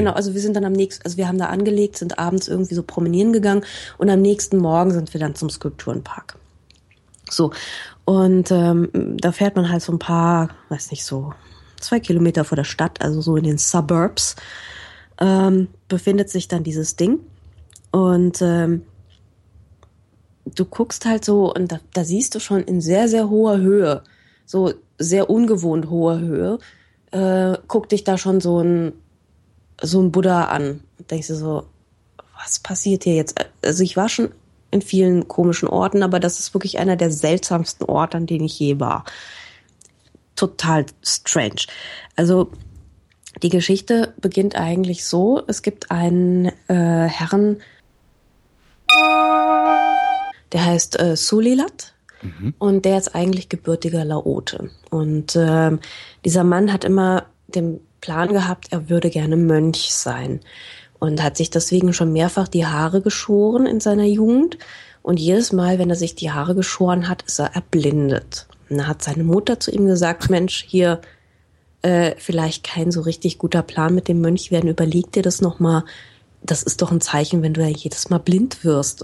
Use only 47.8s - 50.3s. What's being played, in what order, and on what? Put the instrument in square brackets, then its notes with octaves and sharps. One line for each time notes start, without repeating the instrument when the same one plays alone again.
[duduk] D#4 [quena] F#5 [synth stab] D#6
[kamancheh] G5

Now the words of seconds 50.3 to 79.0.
der heißt äh, Sulilat und der ist eigentlich gebürtiger Laote. Und ähm, dieser Mann hat immer den Plan gehabt, er würde gerne Mönch sein und hat sich deswegen schon mehrfach die Haare geschoren in seiner Jugend. Und jedes Mal, wenn er sich die Haare geschoren hat, ist er erblindet. Und da hat seine Mutter zu ihm gesagt, Mensch, hier, äh, vielleicht kein so richtig guter Plan mit dem Mönch werden. Überleg dir das nochmal. Das ist doch ein Zeichen, wenn du ja jedes Mal blind wirst.